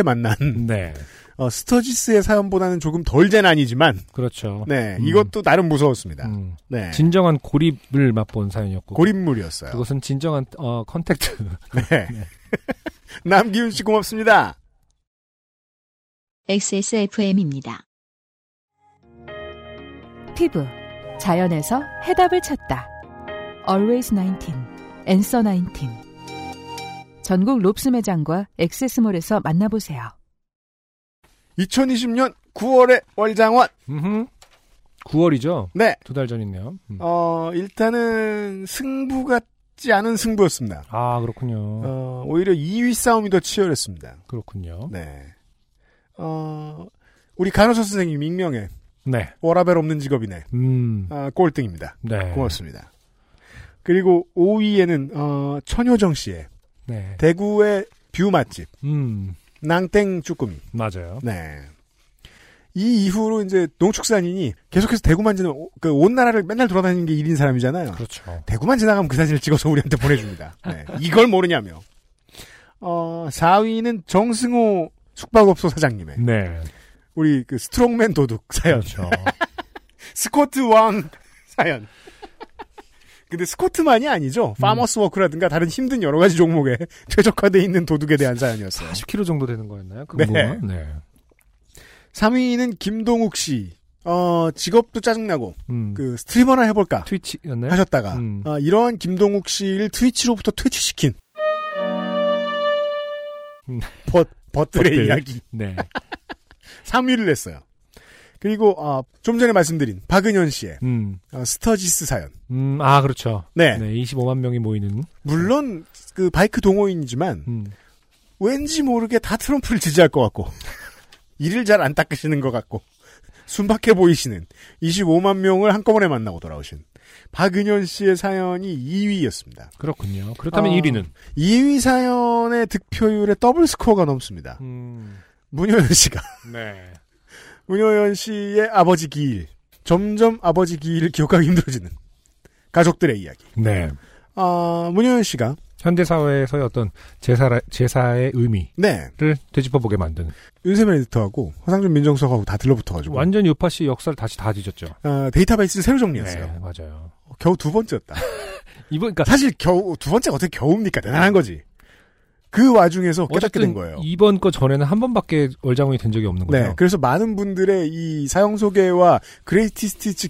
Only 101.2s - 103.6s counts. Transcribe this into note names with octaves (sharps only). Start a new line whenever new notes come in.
D#5
F#3 A#3 D#4 D5